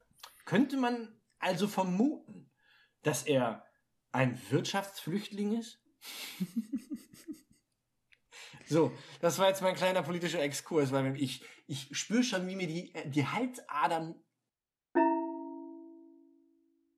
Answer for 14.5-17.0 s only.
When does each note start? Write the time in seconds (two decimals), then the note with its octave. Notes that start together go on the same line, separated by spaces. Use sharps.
14.95 C#4 E4 E5 A#5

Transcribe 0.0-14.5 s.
Könnte man also vermuten, dass er ein Wirtschaftsflüchtling ist? so, das war jetzt mein kleiner politischer Exkurs, weil ich, ich spüre schon, wie mir die, die Halsadern